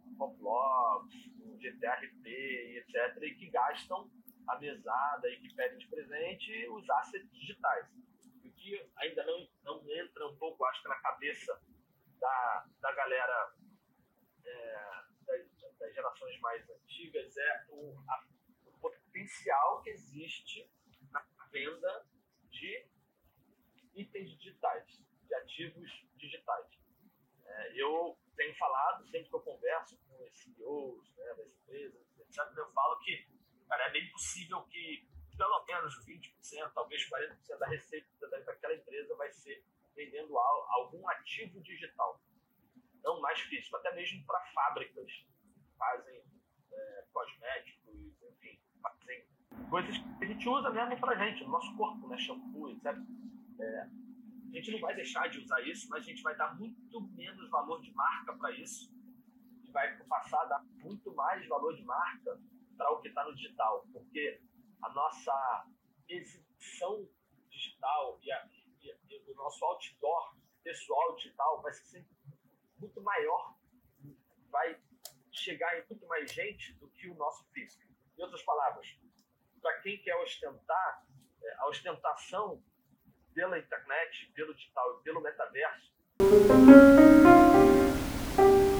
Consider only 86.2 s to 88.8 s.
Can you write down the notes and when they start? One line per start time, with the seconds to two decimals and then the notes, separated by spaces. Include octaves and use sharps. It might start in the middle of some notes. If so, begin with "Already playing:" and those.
Already playing: G3
86.31 G#3
86.50 C4
86.68 C#4
86.97 D#4
87.25 F4
87.54 G4
88.38 G4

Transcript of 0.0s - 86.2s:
Roblox, GTRP etc., e que gastam a mesada e que pedem de presente os assets digitais. O que ainda não, não entra um pouco, acho que na cabeça da, da galera é, das, das, gerações mais antigas é o, a, o potencial que existe na venda de itens digitais, de ativos digitais. É, eu tenho falado, sempre que eu converso com os CEOs né, das empresas, etc., eu falo que cara, é bem possível que pelo menos 20%, talvez 40% da receita daquela empresa vai ser vendendo algum ativo digital, não mais físico, até mesmo para fábricas que fazem é, cosméticos, enfim, fazem coisas que a gente usa mesmo para gente, no nosso corpo, né, shampoo, etc. É, a gente não vai deixar de usar isso, mas a gente vai dar muito menos valor de marca para isso e vai passar a dar muito mais valor de marca para o que está no digital, porque a nossa exibição digital e, a, e, e, o nosso outdoor pessoal digital vai ser muito maior, vai chegar em muito mais gente do que o nosso físico. Em outras palavras, para quem quer ostentar, é, a ostentação pela internet, pelo digital, pelo metaverso,